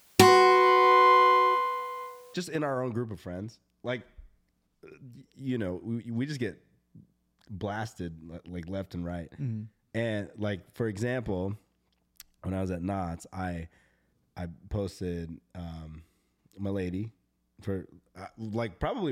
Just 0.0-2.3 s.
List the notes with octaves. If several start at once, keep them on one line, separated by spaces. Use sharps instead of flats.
F#4 B4 C6